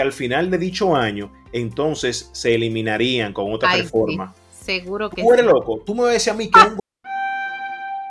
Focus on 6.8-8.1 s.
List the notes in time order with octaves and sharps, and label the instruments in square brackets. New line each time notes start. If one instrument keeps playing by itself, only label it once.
[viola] G5